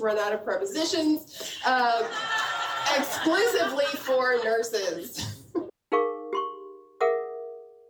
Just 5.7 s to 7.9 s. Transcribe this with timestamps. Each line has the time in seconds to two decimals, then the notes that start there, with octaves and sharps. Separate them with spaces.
5.92 D#4 G#4 A#4 F5 C#6 D6
6.33 G4 C6 C#6
7.01 G#4 A#4 E5 F#5 D6 D#6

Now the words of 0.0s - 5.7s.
run out of prepositions. Um, exclusively for nurses.